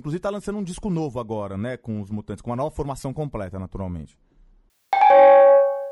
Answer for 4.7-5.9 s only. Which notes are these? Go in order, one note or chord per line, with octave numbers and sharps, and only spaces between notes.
G5
G#5
C#5